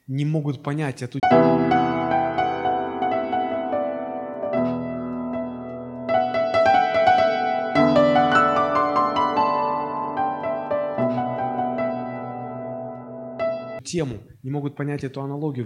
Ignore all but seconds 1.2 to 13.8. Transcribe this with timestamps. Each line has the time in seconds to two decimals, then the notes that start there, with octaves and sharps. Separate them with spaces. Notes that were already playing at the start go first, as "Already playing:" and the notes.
1.23 F#5
1.31 E2 C3 E3 E5
1.71 F#5
2.11 G5
2.38 F#5
2.65 F#5
3.02 F#5
3.11 E5
3.32 F#5
3.52 E5
3.72 D5
4.43 D5
4.53 E2 B2 E5
5.33 E5
6.09 E5
6.14 F#5
6.34 E5
6.54 E5
6.66 G5
6.74 F#5
6.94 E5
7.07 F#5
7.18 E5
7.75 E2 D3 E5
7.96 D5
8.15 F#5
8.32 F#6
8.35 E6
8.56 D6
8.75 C6
8.96 C6
9.16 B5
9.37 A5
10.17 G5
10.43 E5
10.71 D5
10.98 C2 B2 E5
11.17 F#5
11.38 G5
11.58 F#5
11.78 E5
13.39 E5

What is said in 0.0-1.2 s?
не могут понять эту